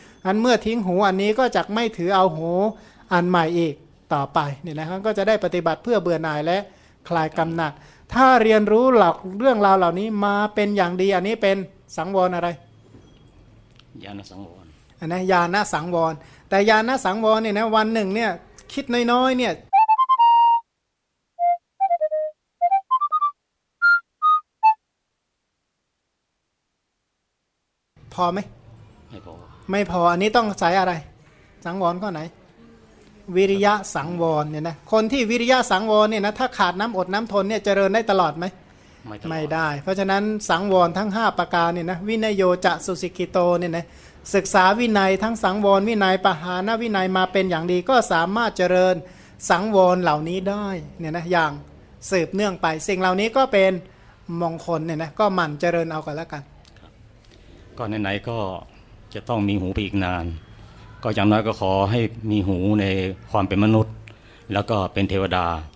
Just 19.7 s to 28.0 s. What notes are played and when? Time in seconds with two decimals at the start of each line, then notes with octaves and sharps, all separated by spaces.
19.73 G5
19.78 A5
19.88 A5
19.98 C6
20.09 C6
20.19 A#5
21.40 F5
21.80 G5
21.90 F5
22.01 D#5
22.11 D#5
22.61 F5
22.71 G5
22.91 C6
23.01 D6
23.12 D#6
23.21 D6
23.82 F6
24.23 D#6
24.63 A5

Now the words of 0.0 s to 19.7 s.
อันเมื่อทิ้งหูอันนี้ก็จะไม่ถือเอาหูอันใหม่อีกต่อไปเนี่ยนะครับก็จะได้ปฏิบัติเพื่อเบื่อหน่ายและคลายกำหนัดถ้าเรียนรู้หลักเรื่องราวเหล่านี้มาเป็นอย่างดีอันนี้เป็นสังวรอะไรญาณสังวรอันนะญาณสังวรแต่ญาณสังวรเนี่ยนะวันหนึ่งเนี่ยคิดน้อยๆเนี่ย